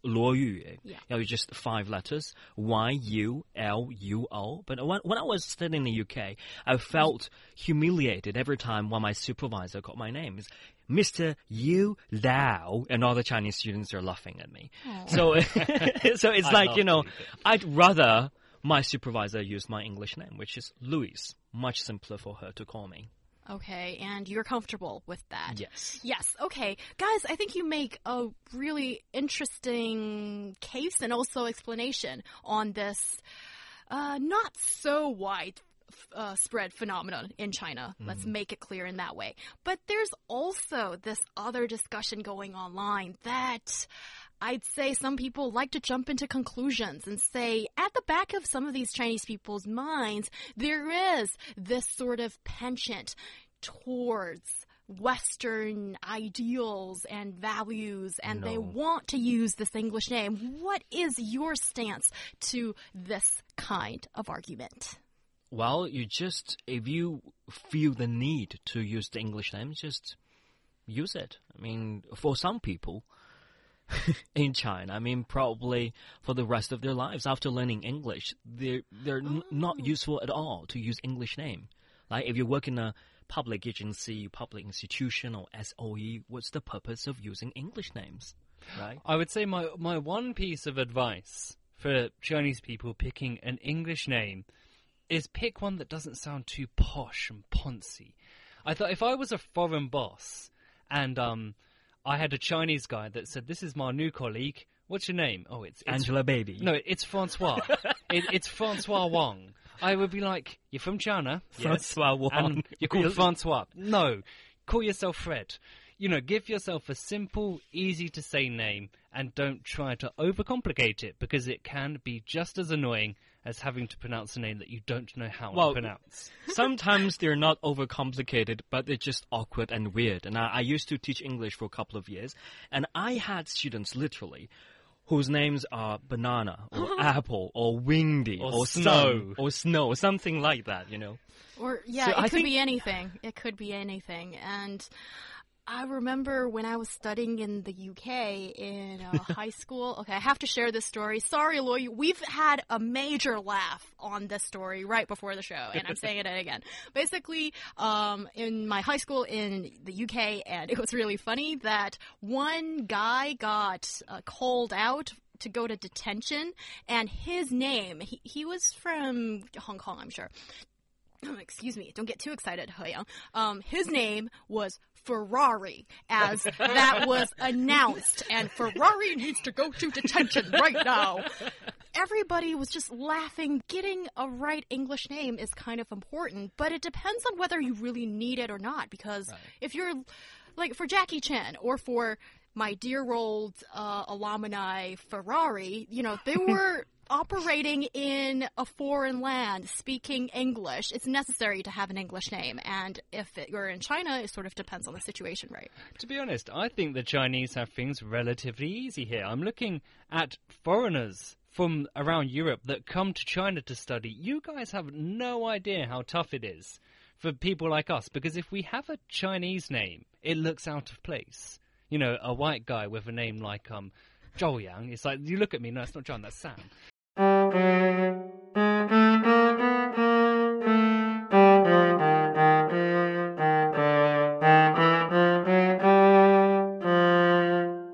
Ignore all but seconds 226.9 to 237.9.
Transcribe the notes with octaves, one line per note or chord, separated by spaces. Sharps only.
G3
F#3
G#3
A3
A#3
B3
A#3
A3
G3
F3
D#3
D#3
F3
D#3
D3
D#3
E3
F3
F#3
G3
F3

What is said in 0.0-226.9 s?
Luo Yu. Yeah. You know, it's just five letters. Y U L U O. But when, when I was studying in the UK, I felt humiliated every time when my supervisor got my name. It's Mr. Yu Lao, and all the Chinese students are laughing at me. So, so it's I like, you know, laughed a I'd rather my supervisor use my English name, which is Louis. Much simpler for her to call me. Okay, and you're comfortable with that? Yes. Yes, okay. Guys, I think you make a really interesting case and also explanation on this uh, not so wide uh, spread phenomenon in China. Let's make it clear in that way. But there's also this other discussion going online that I'd say some people like to jump into conclusions and say at the back of some of these Chinese people's minds, there is this sort of penchant towards Western ideals and values, and they want to use this English name. What is your stance to this kind of argument? Well, you just, if you feel the need to use the English name, just use it. I mean, for some people in China, I mean, probably for the rest of their lives after learning English, they're, they're n- not useful at all to use English name. Like if you work in a public agency, public institution, or SOE, what's the purpose of using English names? Right? I would say my my one piece of advice for Chinese people picking an English name is pick one that doesn't sound too posh and poncy. I thought if I was a foreign boss and um, I had a Chinese guy that said, "This is my new colleague. What's your name?" Oh, it's, it's Angela Baby. No, it's Francois. it, it's Francois Wong. I would be like, "You're from China, yes, Francois Wong. and you're called? Francois." No, call yourself Fred. You know, give yourself a simple, easy to say name, and don't try to overcomplicate it because it can be just as annoying as having to pronounce a name that you don't know how Well, to pronounce. Sometimes they're not overcomplicated, but they're just awkward and weird. And I, I used to teach English for a couple of years, and I had students literally whose names are banana or apple or windy Or or, snow. sun or snow, or something like that. You know. Or yeah, So it I could think- be anything. It could be anything. And I remember when I was studying in the UK in uh, high school. Okay, I have to share this story. Sorry, Loy, we've had a major laugh on this story right before the show, and I'm saying it again. Basically, um, in my high school in the UK, and it was really funny that one guy got uh, called out to go to detention, and his name, he, he was from Hong Kong, I'm sure. excuse me, don't get too excited, He Yang. Um, his name was Ferrari, as that was announced, and Ferrari needs to go to detention right now. Everybody was just laughing. Getting a right English name is kind of important, but it depends on whether you really need it or not, because if you're, like, for Jackie Chan, or for my dear old uh, alumni Ferrari, you know, they were operating in a foreign land, speaking English. It's necessary to have an English name, and if it, you're in China, it sort of depends on the situation, right? To be honest, I think the Chinese have things relatively easy here. I'm looking at foreigners from around Europe that come to China to study. You guys have no idea how tough it is for people like us because if we have a Chinese name, it looks out of place. You know, a white guy with a name like um Zhou Yang, it's like you look at me, no, it's not John, that's Sam.